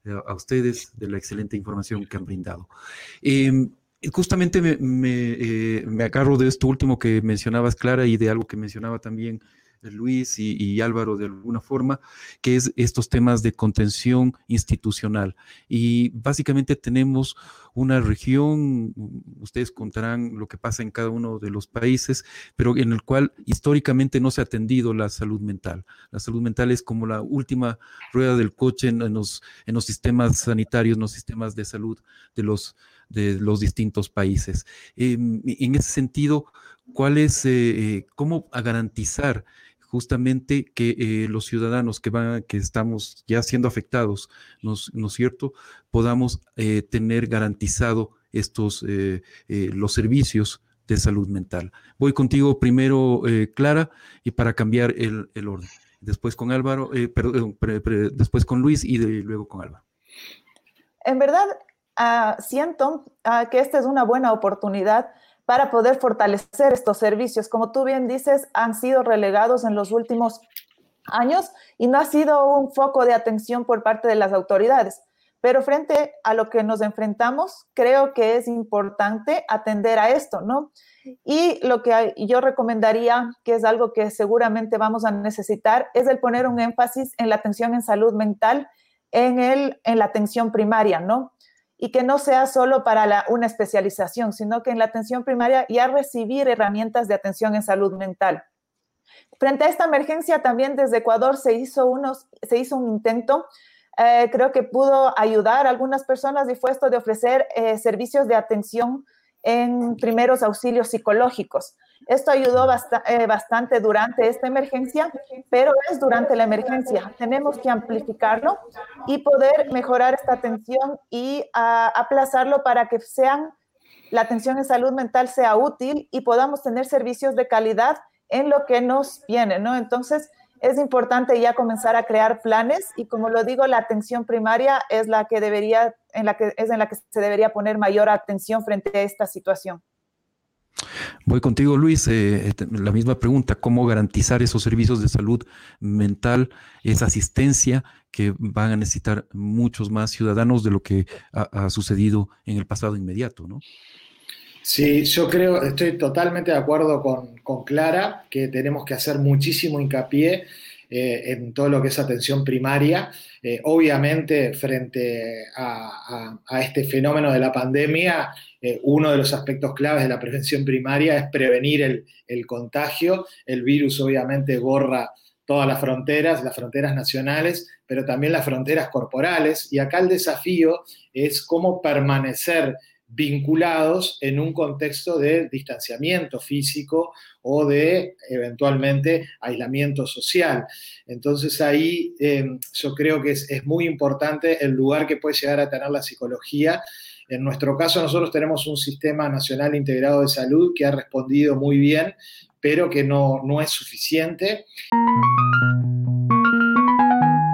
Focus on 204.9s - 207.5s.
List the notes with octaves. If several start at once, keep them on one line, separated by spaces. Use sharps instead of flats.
A#3 A#5
B5
B2
C#6
B2 D#6
F6
B2
B2
B2
A#3 C#6
F6
A#3
F6
B3 C#6
B5
B3 G#5
F#5
D#3 G#5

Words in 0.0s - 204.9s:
a ustedes de la excelente información que han brindado. Em, justamente me, me, agarro de esto último que mencionabas, Clara, y de algo que mencionaba también Luis y, Álvaro de alguna forma, que es estos temas de contención institucional. Y básicamente tenemos una región, ustedes contarán lo que pasa en cada uno de los países, pero en el cual históricamente no se ha atendido la salud mental. La salud mental es como la última rueda del coche en, los, en los sistemas sanitarios, en los sistemas de salud de los, de los distintos países. Em, en ese sentido, ¿cuál es, eh, eh, cómo garantizar justamente que eh, los ciudadanos que van, que estamos ya siendo afectados, ¿no, es cierto?, podamos eh, tener garantizado estos, eh, los servicios de salud mental. Voy contigo primero, Clara, y para cambiar el, orden. Después con Álvaro, perdón, después con Luis y luego con Álvaro. En verdad, ah, siento ah, que esta es una buena oportunidad para poder fortalecer estos servicios. Como tú bien dices, han sido relegados en los últimos años y no ha sido un foco de atención por parte de las autoridades. Pero frente a lo que nos enfrentamos, creo que es importante atender a esto, ¿no? Y lo que yo recomendaría, que es algo que seguramente vamos a necesitar, es el poner un énfasis en la atención en salud mental, en, el, en la atención primaria, ¿no? Y que no sea solo para una especialización, sino que en la atención primaria ya recibir herramientas de atención en salud mental. Frente a esta emergencia, también desde Ecuador se hizo, unos, se hizo un intento, eh, creo que pudo ayudar a algunas personas y fue esto de ofrecer eh, servicios de atención en primeros auxilios psicológicos. Esto ayudó eh, bastante durante esta emergencia, pero es durante la emergencia. Tenemos que amplificarlo y poder mejorar esta atención y aplazarlo para que sean la atención en salud mental sea útil y podamos tener servicios de calidad en lo que nos viene, ¿no? Entonces, es importante ya comenzar a crear planes y como lo digo, la atención primaria es la que debería, en la que es en la que se debería poner mayor atención frente a esta situación. Voy contigo, Luis. Eh, eh, la misma pregunta, ¿cómo garantizar esos servicios de salud mental, esa asistencia que van a necesitar muchos más ciudadanos de lo que ha, sucedido en el pasado inmediato, ¿no? Sí, yo creo, estoy totalmente de acuerdo con, Clara, que tenemos que hacer muchísimo hincapié eh, en todo lo que es atención primaria. obviamente, frente a, este fenómeno de la pandemia, eh, uno de los aspectos claves de la prevención primaria es prevenir el, contagio. El virus obviamente borra todas las fronteras, las fronteras nacionales, pero también las fronteras corporales. Y acá el desafío es cómo permanecer vinculados en un contexto de distanciamiento físico o de eventualmente aislamiento social. Entonces ahí eh, yo creo que es, es, muy importante el lugar que puede llegar a tener la psicología en nuestro caso, nosotros tenemos un sistema nacional integrado de salud que ha respondido muy bien, pero que no, no es suficiente.